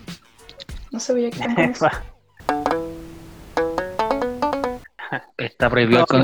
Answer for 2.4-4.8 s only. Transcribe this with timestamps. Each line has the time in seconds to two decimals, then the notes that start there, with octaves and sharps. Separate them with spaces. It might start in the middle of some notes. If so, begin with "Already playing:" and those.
2.49 D3
2.66 D3
2.71 E3
3.57 E3
3.78 F#3
3.99 A3
4.11 C#4
4.22 B3
4.42 D4
4.53 C#4
4.64 B3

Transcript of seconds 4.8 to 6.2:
Está prohibido No.